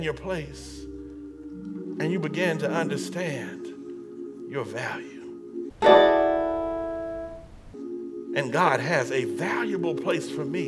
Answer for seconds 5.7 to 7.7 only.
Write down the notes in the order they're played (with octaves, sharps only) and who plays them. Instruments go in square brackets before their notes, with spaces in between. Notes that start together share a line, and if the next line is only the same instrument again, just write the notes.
[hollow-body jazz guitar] E4 F#4 G#4 [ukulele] A4 B4 D5